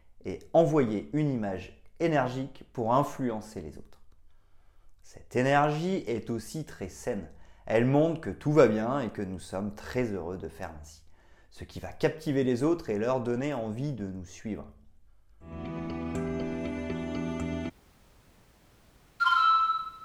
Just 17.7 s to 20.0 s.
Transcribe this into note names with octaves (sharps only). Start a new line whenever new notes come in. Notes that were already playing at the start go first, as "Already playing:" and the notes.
F6
C6
F6
E6